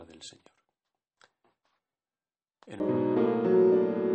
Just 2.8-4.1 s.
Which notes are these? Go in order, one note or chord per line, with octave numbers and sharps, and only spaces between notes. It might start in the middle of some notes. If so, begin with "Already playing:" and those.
Already playing: G#2 F#3 D4
B2
A2 A#3
F#3
D4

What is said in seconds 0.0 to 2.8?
del Señor. En